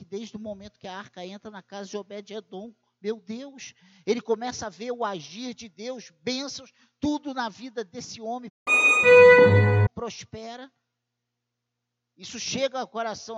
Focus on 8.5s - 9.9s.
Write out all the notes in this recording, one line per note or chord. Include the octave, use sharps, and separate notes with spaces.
D#6
B4
G#2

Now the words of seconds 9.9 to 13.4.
prospera. Isso chega ao coração,